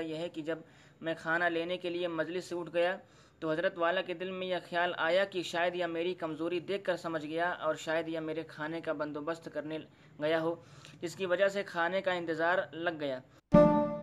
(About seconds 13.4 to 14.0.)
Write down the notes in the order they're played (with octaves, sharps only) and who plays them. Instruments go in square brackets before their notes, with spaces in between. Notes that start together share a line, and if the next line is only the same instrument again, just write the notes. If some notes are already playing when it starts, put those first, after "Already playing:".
[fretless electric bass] F3 A3 [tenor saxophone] D4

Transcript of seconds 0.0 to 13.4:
یہ ہے کہ جب میں کھانا لینے کے لیے مجلس سے اٹھ گیا تو حضرت والا کے دل میں یہ خیال آیا کہ شاید یہ میری کمزوری دیکھ کر سمجھ گیا اور شاید یہ میرے کھانے کا بندوبست کرنے گیا ہو، جس کی وجہ سے کھانے کا انتظار لگ گیا۔